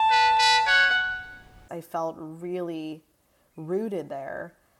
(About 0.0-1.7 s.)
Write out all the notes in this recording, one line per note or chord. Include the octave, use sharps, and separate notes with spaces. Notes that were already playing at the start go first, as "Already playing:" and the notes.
Already playing: A5
B4
B4
C#5 F#5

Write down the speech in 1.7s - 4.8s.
I felt really rooted there.